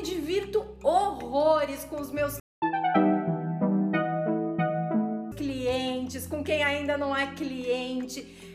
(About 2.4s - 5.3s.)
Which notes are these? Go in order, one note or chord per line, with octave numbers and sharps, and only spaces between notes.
E3 A5
G5
F#5
G3 B3 D#4 E5 G5
E3
G3 B3 D#4
E3 D#5 F#5
A3 E4
E3 D#5 F#5
A3 E4